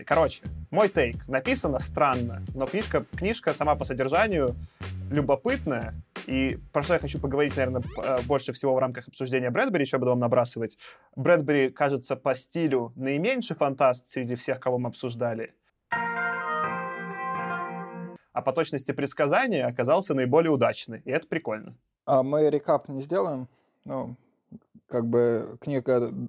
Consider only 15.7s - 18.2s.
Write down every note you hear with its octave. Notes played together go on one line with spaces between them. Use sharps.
F3 A#3 F5 A#5
C5 F5
A#4
C5
A#4 D#5
F3 A#3 G4 C5
G4
G4 C5
F3 A#3 G4
F4
G4